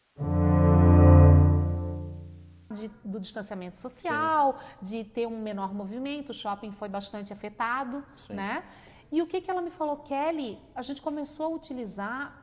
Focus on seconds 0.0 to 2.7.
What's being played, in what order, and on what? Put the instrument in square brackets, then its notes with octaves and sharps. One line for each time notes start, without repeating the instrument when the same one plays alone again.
[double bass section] F2 D3